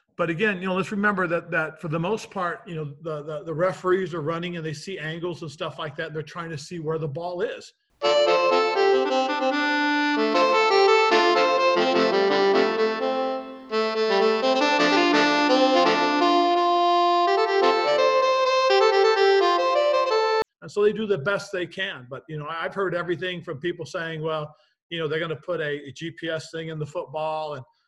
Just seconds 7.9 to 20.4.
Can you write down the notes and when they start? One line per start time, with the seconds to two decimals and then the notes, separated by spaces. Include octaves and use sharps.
8.04 F4 A4 D5
8.27 F4 A4 C5
8.51 C4 F4 A4
8.75 G4
8.93 C4
9.05 D4
9.10 C4
9.28 D4
9.40 C4
9.52 D4
10.16 A3
10.34 F4 A4 C5
10.53 A4
10.70 G4
10.88 A4
11.11 A3 D4 F4
11.36 F4 A4 C5
11.58 C5
11.76 F3 A3 C4
11.94 C3 F3 A3
12.12 G3
12.30 D3 G3
12.54 C3 F3 A3
12.77 A3
13.01 C4
13.72 A3
13.95 A3
14.10 G3
14.20 A3
14.42 C4
14.55 C4
14.61 D4
14.79 F3 A3 D4
14.92 G4
14.96 F4
15.14 F3 A3 D4
15.49 C4
15.75 F4
15.85 F3 A3 D4
16.21 F4
16.56 F4
17.27 G4
17.37 A4
17.46 G4
17.62 C4 F4 A4
17.86 D5
17.98 C5
18.22 C5
18.45 C5
18.70 G4
18.80 A4
18.92 G4
19.04 A4
19.16 G4
19.41 F4
19.58 C5
19.75 D5
19.93 C5
20.06 C5
20.11 A4